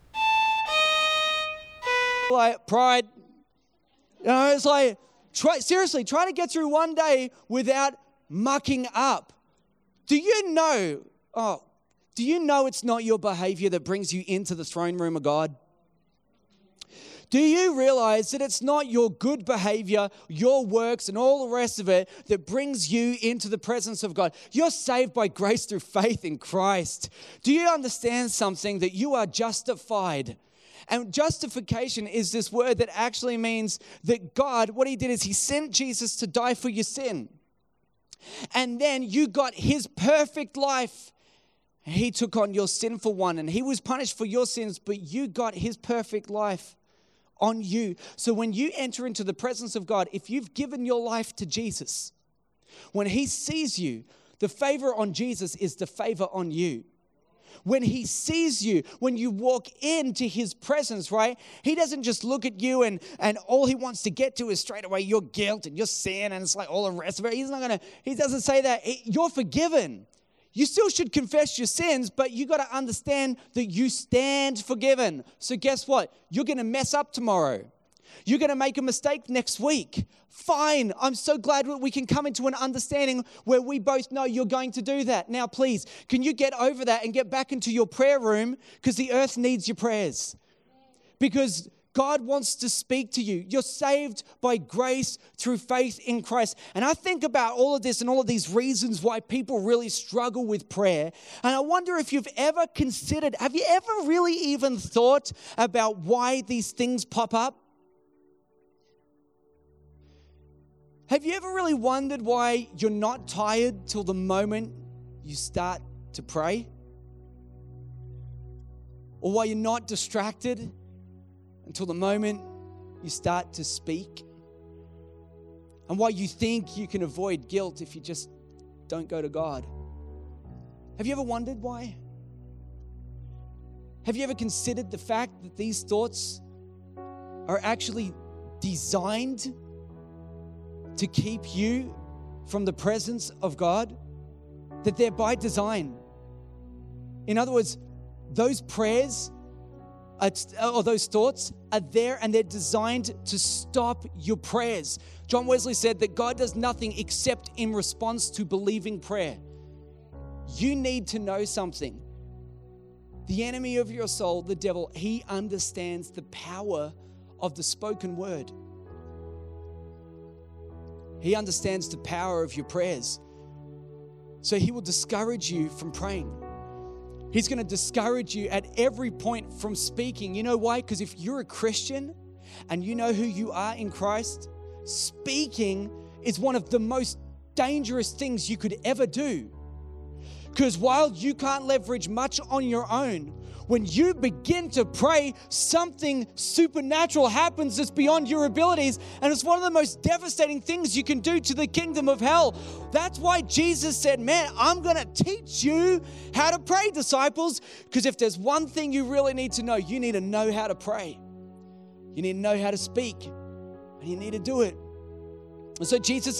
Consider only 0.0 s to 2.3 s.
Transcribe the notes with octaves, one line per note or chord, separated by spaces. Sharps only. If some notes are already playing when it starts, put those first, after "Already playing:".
A5
D#5
B4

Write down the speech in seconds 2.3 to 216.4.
like, pride. You know, it's like, Try, seriously, try to get through one day without mucking up. Do you know? Oh, do you know it's not your behavior that brings you into the throne room of God? Do you realize that it's not your good behavior, your works, and all the rest of it that brings you into the presence of God? You're saved by grace through faith in Christ. Do you understand something that you are justified? And justification is this word that actually means that God, what He did is He sent Jesus to die for your sin. And then you got His perfect life. He took on your sinful one and He was punished for your sins, but you got His perfect life on you. So when you enter into the presence of God, if you've given your life to Jesus, when He sees you, the favor on Jesus is the favor on you. When he sees you, when you walk into his presence, right? He doesn't just look at you and, and all he wants to get to is straight away your guilt and your sin and it's like all the rest of it. He's not gonna, he doesn't say that. You're forgiven. You still should confess your sins, but you got to understand that you stand forgiven. So, guess what? You're going to mess up tomorrow. You're going to make a mistake next week. Fine. I'm so glad we can come into an understanding where we both know you're going to do that. Now, please, can you get over that and get back into your prayer room? Because the earth needs your prayers. Because God wants to speak to you. You're saved by grace through faith in Christ. And I think about all of this and all of these reasons why people really struggle with prayer. And I wonder if you've ever considered, have you ever really even thought about why these things pop up? Have you ever really wondered why you're not tired till the moment you start to pray? Or why you're not distracted? Until the moment you start to speak. And why you think you can avoid guilt if you just don't go to God. Have you ever wondered why? Have you ever considered the fact that these thoughts are actually designed to keep you from the presence of God? That they're by design. In other words, those prayers Uh, uh, or those thoughts are there and they're designed to stop your prayers. John Wesley said that God does nothing except in response to believing prayer. You need to know something. The enemy of your soul, the devil, he understands the power of the spoken word. He understands the power of your prayers. So he will discourage you from praying. He's going to discourage you at every point from speaking. You know why? Because if you're a Christian and you know who you are in Christ, speaking is one of the most dangerous things you could ever do. Because while you can't leverage much on your own, when you begin to pray, something supernatural happens that's beyond your abilities. And it's one of the most devastating things you can do to the kingdom of hell. That's why Jesus said, Man, I'm going to teach you how to pray, disciples. Because if there's one thing you really need to know, you need to know how to pray. You need to know how to speak, and you need to do it. And so Jesus